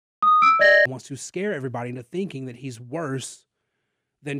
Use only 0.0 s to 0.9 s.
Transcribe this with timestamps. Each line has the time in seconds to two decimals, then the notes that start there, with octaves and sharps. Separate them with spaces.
0.22 D#6
0.42 E6 D7
0.59 D5 D#5 G#6 A#6